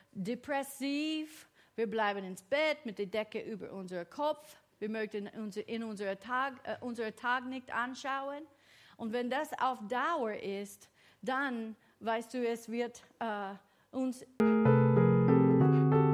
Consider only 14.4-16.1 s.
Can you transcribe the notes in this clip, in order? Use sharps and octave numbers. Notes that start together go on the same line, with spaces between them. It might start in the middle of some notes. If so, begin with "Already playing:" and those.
Already playing: A3 G#4 A#4
C3 A4 B4
F3 G#4 A#4
C4 G4 A4
A4
D3 F#4 G#4
G4 A4